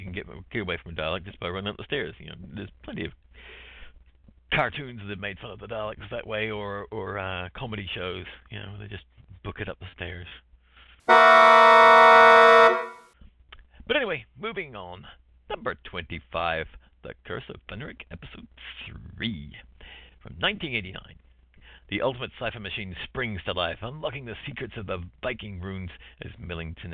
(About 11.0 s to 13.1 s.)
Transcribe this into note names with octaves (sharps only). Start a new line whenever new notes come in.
A#3 F#4 A#4 B4 E5 F#5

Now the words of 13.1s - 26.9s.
But anyway, moving on. Number 25, The Curse of Fenric, Episode 3, from 1989. The ultimate cipher machine springs to life, unlocking the secrets of the Viking runes as Millington